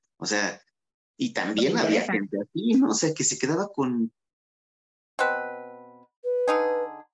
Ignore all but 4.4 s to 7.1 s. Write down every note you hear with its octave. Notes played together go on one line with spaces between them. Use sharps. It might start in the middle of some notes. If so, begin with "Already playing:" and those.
B2 C4 B4
B4
D3 D#4 G#4